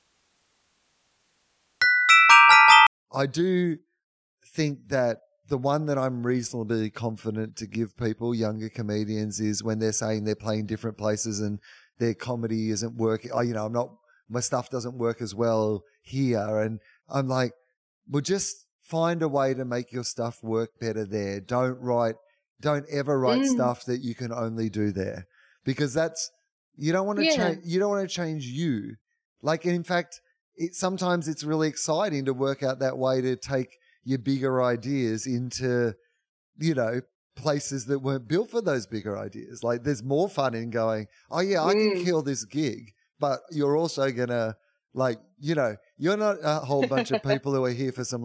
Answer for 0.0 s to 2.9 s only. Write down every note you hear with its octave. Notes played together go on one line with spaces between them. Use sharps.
F#6 B6
E6 B6 D7 E7
A#5 D6 G6 D7 D#7 F7
A5 F6 B6 D#7
A5 A#5 D#6 B6 E7 G7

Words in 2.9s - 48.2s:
I do think that the one that I'm reasonably confident to give people, younger comedians, is when they're saying they're playing different places and their comedy isn't working. I, you know, I'm not, my stuff doesn't work as well here. And I'm like, well, just find a way to make your stuff work better there. Don't write, don't ever write mm. stuff that you can only do there because that's, you don't want to yeah. change, you don't want to change you. Like, in fact, it, sometimes it's really exciting to work out that way to take your bigger ideas into, you know, places that weren't built for those bigger ideas. Like there's more fun in going, oh yeah, I can mm. kill this gig, but you're also going to like, you know, you're not a whole bunch of people who are here for some